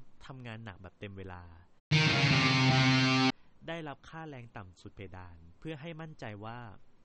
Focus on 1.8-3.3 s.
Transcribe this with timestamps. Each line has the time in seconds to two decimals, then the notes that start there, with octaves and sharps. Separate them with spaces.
1.92 D#3
2.07 C3
2.12 C#3
2.31 C3
2.70 C3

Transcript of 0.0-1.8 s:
ทำงานหนักแบบเต็มเวลา